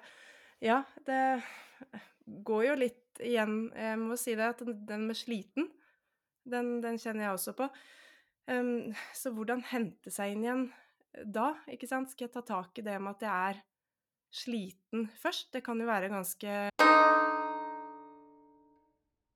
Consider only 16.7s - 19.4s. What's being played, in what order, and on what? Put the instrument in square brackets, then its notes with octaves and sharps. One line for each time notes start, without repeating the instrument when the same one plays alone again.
[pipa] D3 D#4